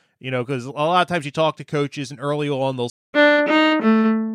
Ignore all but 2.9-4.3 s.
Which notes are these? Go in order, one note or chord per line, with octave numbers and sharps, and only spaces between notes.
D4
D#4
A3